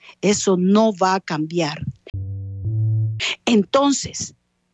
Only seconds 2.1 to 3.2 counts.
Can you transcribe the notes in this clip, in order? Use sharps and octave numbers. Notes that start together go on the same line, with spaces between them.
G2
A2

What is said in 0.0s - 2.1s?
Eso no va a cambiar.